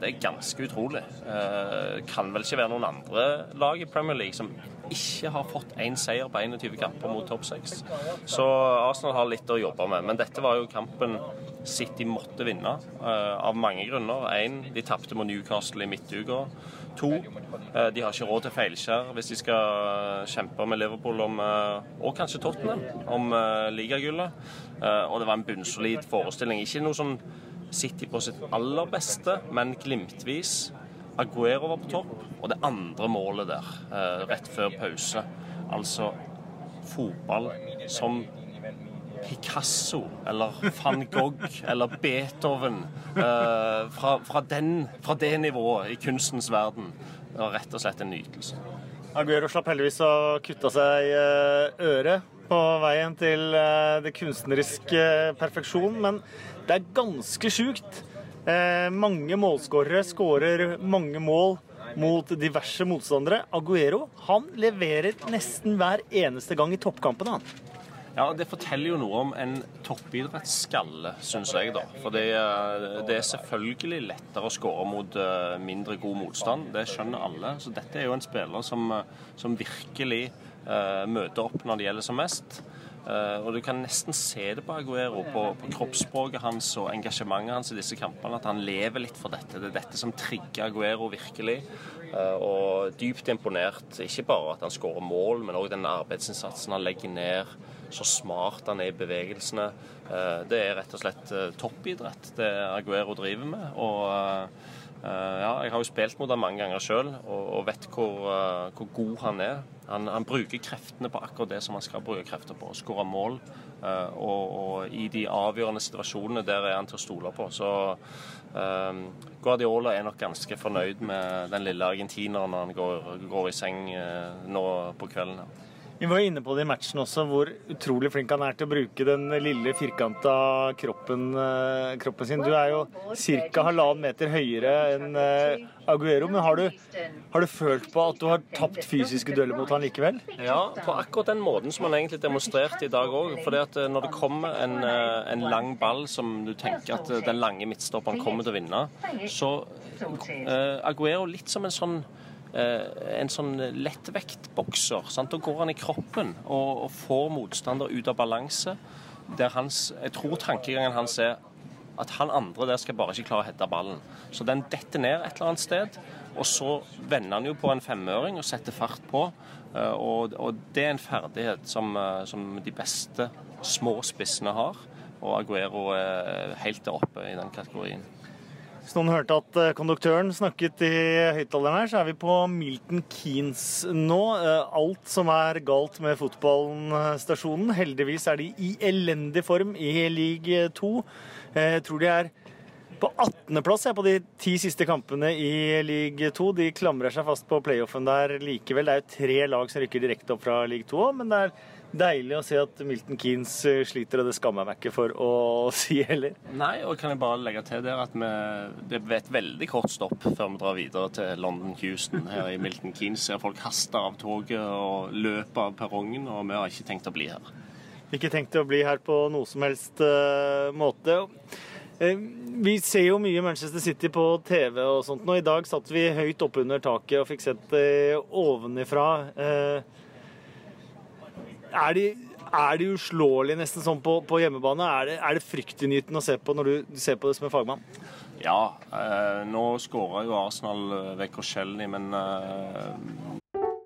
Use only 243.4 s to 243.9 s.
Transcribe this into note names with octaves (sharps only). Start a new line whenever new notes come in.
G4
F#4 A4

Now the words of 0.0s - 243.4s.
Det er ganske utrolig. Eh, kan vel ikke være noen andre lag i Premier League som ikke har fått én seier på 21 kamper mot topp seks. Så Arsenal har litt å jobbe med. Men dette var jo kampen City måtte vinne, eh, av mange grunner. Én, de tapte mot Newcastle i midtuka. To, eh, de har ikke råd til feilskjær hvis de skal kjempe med Liverpool om, eh, og kanskje Tottenham om eh, ligagullet. Eh, og det var en bunnsolid forestilling. Ikke noe sånn City på sitt aller beste, men glimtvis. Aguero var på topp, og det andre målet der, eh, rett før pause. Altså fotball som Picasso eller van Gogh eller Beethoven eh, fra, fra, den, fra det nivået i kunstens verden. Det var rett og slett en nytelse. Aguero slapp heldigvis å kutte seg eh, øret på veien til eh, det kunstneriske perfeksjon, men det er ganske sjukt. Eh, mange målskårere skårer mange mål mot diverse motstandere. Aguero han leverer nesten hver eneste gang i toppkampene. han. Ja, Det forteller jo noe om en toppidrettsskalle, syns jeg. da. For det, det er selvfølgelig lettere å skåre mot eh, mindre god motstand. Det skjønner alle. Så dette er jo en spiller som, eh, som virkelig eh, møter opp når det gjelder som mest. Uh, og Du kan nesten se det på Aguero, på, på kroppsspråket hans og engasjementet hans i disse kampene, at han lever litt for dette. Det er dette som trigger Aguero virkelig. Uh, og dypt imponert, ikke bare at han skårer mål, men òg den arbeidsinnsatsen han legger ned. Så smart han er i bevegelsene. Uh, Det er rett og slett eh, toppidrett det Aguero driver med. og eh, Eh, ja, jeg har jo spilt mot han mange ganger sjøl og, og vet hvor, eh, hvor god han er. Han, han bruker kreftene på akkurat det som han skal bruke krefter på, å skåre mål. Eh, og, og i de avgjørende situasjonene der er han til å stole på. Så eh, Guardiola er nok ganske fornøyd med den lille argentineren når han går, går i seng eh, nå på kvelden. Vi var inne på det i matchen også, hvor utrolig flink han er til å bruke den lille firkanta kroppen, eh, kroppen sin. Du er jo ca. halvannen meter høyere enn eh, Aguero, men har du, har du følt på at du har tapt fysiske dueller mot han likevel? Ja, på akkurat den måten som han egentlig demonstrerte i dag òg. At eh, når det kommer en, en lang ball som du tenker at den lange midtstopperen kommer til å vinne, så uh, Aguero litt som en sånn en sånn lettvektbokser. sant? Da går han i kroppen og, og får motstander ut av balanse. Der hans, jeg tror tankegangen hans er at han andre der skal bare ikke klare å heade ballen. Så den detter ned et eller annet sted, og så vender han jo på en femøring og setter fart på. Eh, Og, og det er en ferdighet som, eh, som de beste små spissene har. Og Aguero er helt der oppe i den kategorien. Hvis noen hørte at eh, konduktøren snakket i høyttaleren her, så er vi på Milton Keanes nå. Eh, Alt som er galt med fotballstasjonen. Heldigvis er de i elendig form i league 2. Eh, Jeg tror de er på 18.-plass på de ti siste kampene i league 2. De klamrer seg fast på playoffen der likevel. Det er jo tre lag som rykker direkte opp fra league 2 òg, men det er deilig å se at Milton Keanes eh, sliter, og det skammer jeg meg ikke for å si heller. Nei, og kan jeg bare legge til der at vi, det er et veldig kort stopp før vi drar videre til London Houston her i Milton Keynes. Ser folk haster av toget og løper av perrongen, og vi har ikke tenkt å bli her. Ikke tenkt å bli her på noe som helst uh, måte. Eh, vi ser jo mye Manchester City på TV og sånt og I dag satt vi høyt oppunder taket og fikk sett det ovenifra. Eh, er de, er de uslåelige nesten sånn på, på hjemmebane? Er det, er det fryktinngytende å se på når du ser på det som en fagmann? Ja, eh, nå skåra jo Arsenal vekk ved Korselny, men eh,